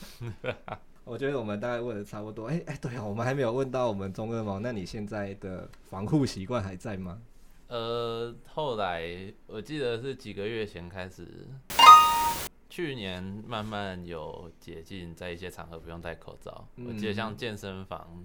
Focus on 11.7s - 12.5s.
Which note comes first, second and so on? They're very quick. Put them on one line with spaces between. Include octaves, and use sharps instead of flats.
A#5 C6 D#6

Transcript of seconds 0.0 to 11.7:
雨啊。我觉得我们大概问的差不多。哎哎，对啊，我们还没有问到我们中二毛，那你现在的防护习惯还在吗？呃，后来我记得是几个月前开始，